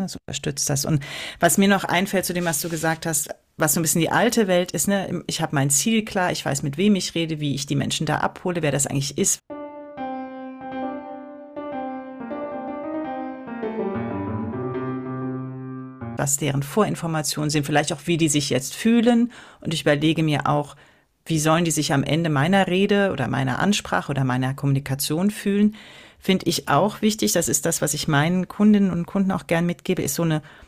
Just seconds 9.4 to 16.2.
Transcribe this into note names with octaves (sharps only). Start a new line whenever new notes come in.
D4
C4
C4
C4
D4
D4
C4
A#3
D4
D4
C4
D4
D#4
D#4
C4
A#3
A3
G3
A#2
G2
A2
A#2
C3
C3
C3
C3
C3
A#2